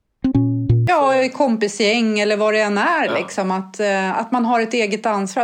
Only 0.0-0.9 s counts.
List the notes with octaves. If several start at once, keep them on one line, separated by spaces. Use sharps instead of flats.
C4
A#2 C#4
A#2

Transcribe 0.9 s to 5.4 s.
Ja, kompisgäng eller vad det än är. Ja. Liksom, att, eh, att man har ett eget ansvar.